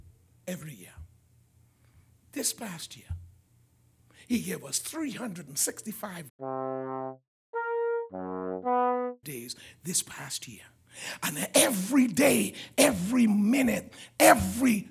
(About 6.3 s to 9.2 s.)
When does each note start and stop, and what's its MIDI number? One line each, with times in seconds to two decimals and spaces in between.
6.42 7.10 48
7.55 8.02 70
8.13 8.56 42
8.65 9.09 59